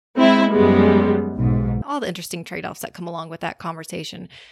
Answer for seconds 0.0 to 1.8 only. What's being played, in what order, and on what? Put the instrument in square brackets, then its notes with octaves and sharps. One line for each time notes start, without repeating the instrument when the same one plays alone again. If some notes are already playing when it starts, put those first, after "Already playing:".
[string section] G#3 C4 E4
F#2 G3 G#3 B3
B1 G#2